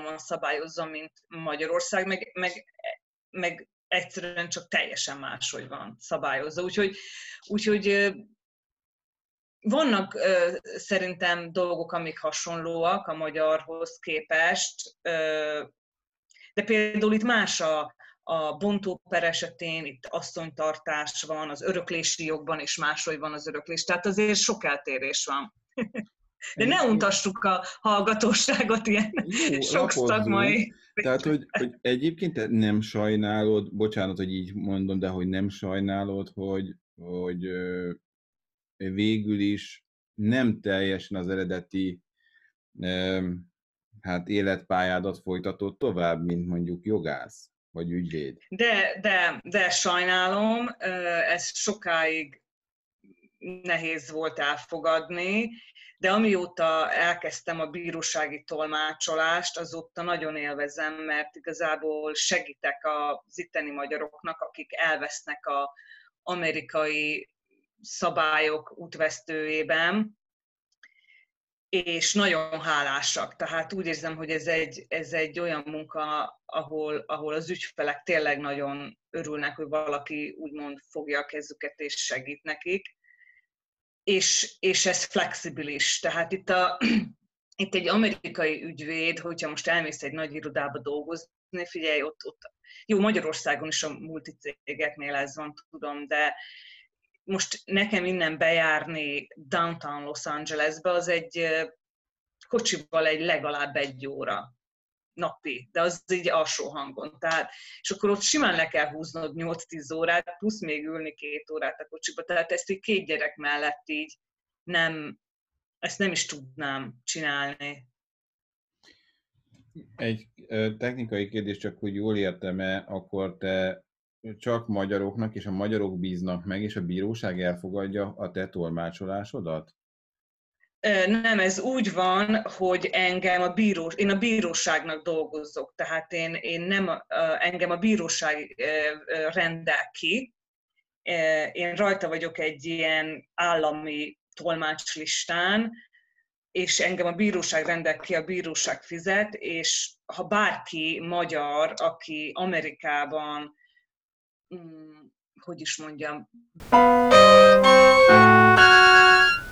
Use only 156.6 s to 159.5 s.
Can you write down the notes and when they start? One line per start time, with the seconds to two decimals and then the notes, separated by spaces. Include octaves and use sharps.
156.72 B3 F5 B5
157.11 G3 C5 D#5
157.64 C4 C#6
158.09 A2 F#4
158.57 F#4 F6 F#6 G#6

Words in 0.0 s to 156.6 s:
van szabályozva, mint Magyarország, meg, meg, meg egyszerűen csak teljesen máshogy van szabályozva. Úgyhogy, úgyhogy vannak szerintem dolgok, amik hasonlóak a magyarhoz képest, de például itt más a, a bontóper esetén, itt asszonytartás van, az öröklési jogban is máshogy van az öröklés, tehát azért sok eltérés van. De ne untassuk a hallgatóságot ilyen Jó, sok szakmai. Tehát, hogy, hogy egyébként nem sajnálod, bocsánat, hogy így mondom, de hogy nem sajnálod, hogy, hogy végül is nem teljesen az eredeti hát életpályádat folytatod tovább, mint mondjuk jogász vagy ügyvéd. De, de, de sajnálom, ez sokáig nehéz volt elfogadni, de amióta elkezdtem a bírósági tolmácsolást, azóta nagyon élvezem, mert igazából segítek az itteni magyaroknak, akik elvesznek a amerikai szabályok útvesztőjében, és nagyon hálásak. Tehát úgy érzem, hogy ez egy, ez egy olyan munka, ahol, ahol az ügyfelek tényleg nagyon örülnek, hogy valaki úgymond fogja a kezüket és segít nekik. És, és ez flexibilis. Tehát itt, a, itt egy amerikai ügyvéd, hogyha most elmész egy nagy irodába dolgozni, figyelj, ott, ott jó, Magyarországon is a multicégeknél ez van, tudom, de most nekem innen bejárni downtown Los Angelesbe, az egy kocsival egy legalább egy óra napi, de az így alsó hangon. Tehát, és akkor ott simán le kell húznod 8-10 órát, plusz még ülni két órát a kocsiba. Tehát ezt így két gyerek mellett így nem, ezt nem is tudnám csinálni. Egy technikai kérdés, csak hogy jól értem-e, akkor te csak magyaroknak, és a magyarok bíznak meg, és a bíróság elfogadja a te tolmácsolásodat? Nem, ez úgy van, hogy engem a bírós, én a bíróságnak dolgozok, tehát én, én nem, engem a bíróság rendel ki, én rajta vagyok egy ilyen állami tolmácslistán, és engem a bíróság rendel ki, a bíróság fizet, és ha bárki magyar, aki Amerikában Mm, hogy is mondjam,